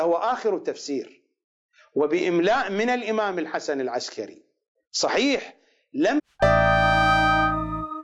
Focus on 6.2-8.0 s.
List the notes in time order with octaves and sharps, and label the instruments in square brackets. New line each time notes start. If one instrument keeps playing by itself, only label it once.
[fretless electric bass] A1 [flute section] D#4 D#6 [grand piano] D5 E5 [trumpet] G5